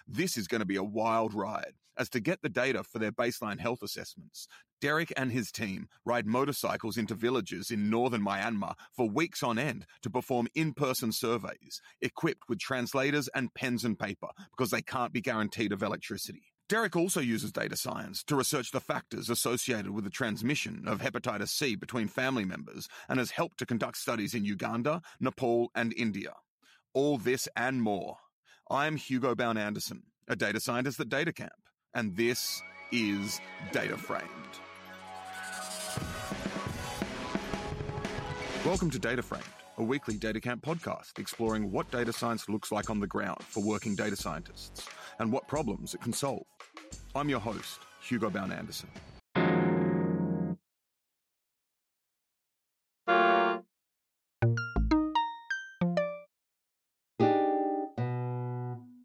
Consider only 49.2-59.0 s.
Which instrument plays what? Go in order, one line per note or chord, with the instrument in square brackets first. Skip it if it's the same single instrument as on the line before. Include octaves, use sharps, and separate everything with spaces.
[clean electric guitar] F#2 D#3 F3 F#3 G#3 A#3
[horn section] F#3 A3 A#3 F4 G4 C#5
[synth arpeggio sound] A#2
F6
A1
D#4
A#5
G6
F3
D5
[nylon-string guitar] D4 D#4 G4 G#4
B2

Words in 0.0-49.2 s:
this is going to be a wild ride. As to get the data for their baseline health assessments, Derek and his team ride motorcycles into villages in northern Myanmar for weeks on end to perform in-person surveys, equipped with translators and pens and paper because they can't be guaranteed of electricity. Derek also uses data science to research the factors associated with the transmission of hepatitis C between family members and has helped to conduct studies in Uganda, Nepal, and India. All this and more. I'm Hugo Bowne-Anderson, a data scientist at DataCamp, and this is Data Framed. Welcome to Data Framed, a weekly DataCamp podcast exploring what data science looks like on the ground for working data scientists and what problems it can solve. I'm your host, Hugo Bowne-Anderson.